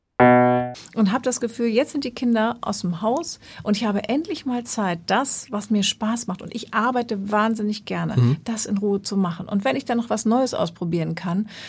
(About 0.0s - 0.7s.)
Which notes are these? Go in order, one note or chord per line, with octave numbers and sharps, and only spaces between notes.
B2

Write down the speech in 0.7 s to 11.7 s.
und habe das Gefühl, jetzt sind die Kinder aus dem Haus und ich habe endlich mal Zeit, das, was mir Spaß macht und ich arbeite wahnsinnig gerne, das in Ruhe zu machen. Und wenn ich dann noch was Neues ausprobieren kann,